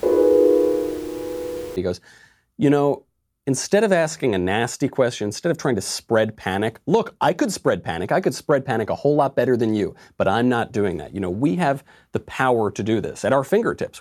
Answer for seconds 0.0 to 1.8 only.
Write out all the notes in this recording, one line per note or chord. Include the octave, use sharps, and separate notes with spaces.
D#4 F4 F#4 G#4 A#4 B4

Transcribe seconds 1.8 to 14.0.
He goes, you know, instead of asking a nasty question, instead of trying to spread panic, look, I could spread panic. I could spread panic a whole lot better than you, but I'm not doing that. You know, we have the power to do this at our fingertips.